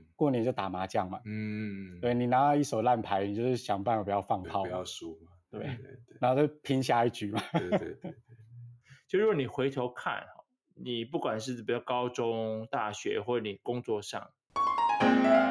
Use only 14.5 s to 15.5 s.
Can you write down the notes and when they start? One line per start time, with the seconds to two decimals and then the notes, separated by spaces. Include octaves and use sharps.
14.56 C#6
14.67 C6
14.78 A#5
14.89 G#5
15.00 A#2 G#3 C4 G5
15.24 E5
15.34 F5